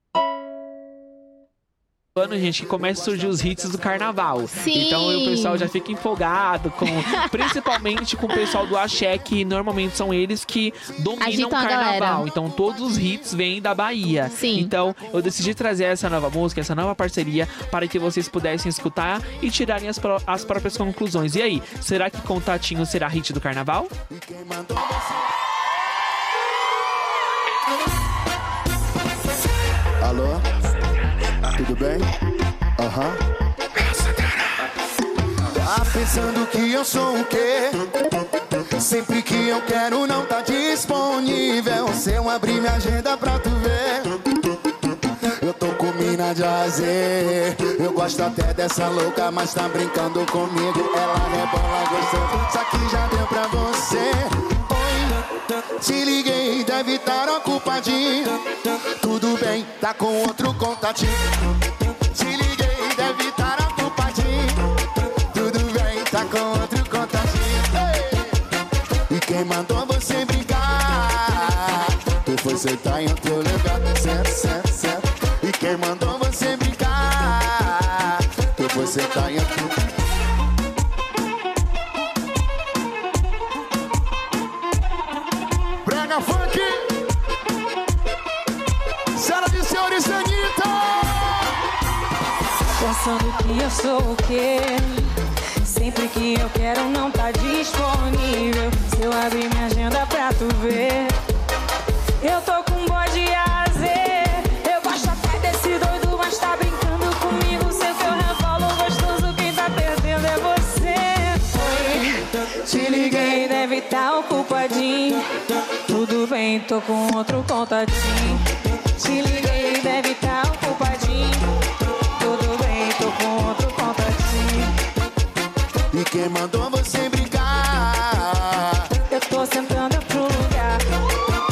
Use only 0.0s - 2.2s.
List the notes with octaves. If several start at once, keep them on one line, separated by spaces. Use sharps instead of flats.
C#4 E5 B5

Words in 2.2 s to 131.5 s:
ano, gente, que começa a surgir os hits do carnaval. Sim. Então o pessoal já fica empolgado com principalmente com o pessoal do axé que normalmente são eles que dominam Agitam o carnaval. Então todos os hits vêm da Bahia. Sim. Então eu decidi trazer essa nova música, essa nova parceria para que vocês pudessem escutar e tirarem as, pró- as próprias conclusões. E aí, será que Contatinho será hit do carnaval? Alô? Tudo bem? Aham. Tá pensando que eu sou o quê? Sempre que eu quero não tá disponível. Se eu abrir minha agenda pra tu ver. Eu tô com mina de azer. Eu gosto até dessa louca, mas tá brincando comigo. Ela rebola gostoso, isso aqui já deu pra você. Te liguei, deve estar ocupadinho. Tudo bem, tá com outro contatinho. Te liguei, deve estar ocupadinho. Tudo bem, tá com outro contatinho. E quem mandou você brincar? Tu foi sentar em outro lugar, certo, certo, certo. E quem mandou você brincar? Tu foi sentar em outro Brega Pensando que eu sou o quê? Sempre que eu quero não tá disponível. Se eu abrir minha agenda pra tu ver, eu tô com bode azer. Eu gosto até desse doido, mas tá brincando comigo. Sei que eu revolo gostoso, quem tá perdendo é você. Oi, te liguei, deve tá ocupadinho. Tudo bem, tô com outro contatinho. Te liguei, deve tá ocupadinho. Tudo bem, com outro contatinho. E quem mandou você brincar? Eu tô sentando pro lugar.